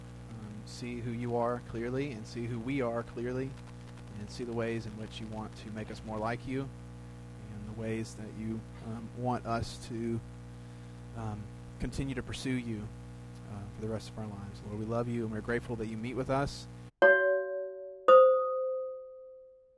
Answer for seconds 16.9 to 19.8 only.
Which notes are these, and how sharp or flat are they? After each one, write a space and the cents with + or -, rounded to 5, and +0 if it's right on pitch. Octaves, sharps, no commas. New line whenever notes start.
F#4 +40 C#5 +35 F5 +0
C5 -15 D#6 +0